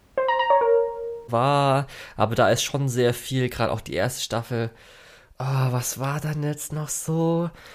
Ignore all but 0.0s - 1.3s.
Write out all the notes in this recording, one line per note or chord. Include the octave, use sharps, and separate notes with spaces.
C5
A#5
A#5
C#5
A#4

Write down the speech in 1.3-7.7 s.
war. Aber da ist schon sehr viel, gerade auch die erste Staffel. Ah, was war dann jetzt noch so?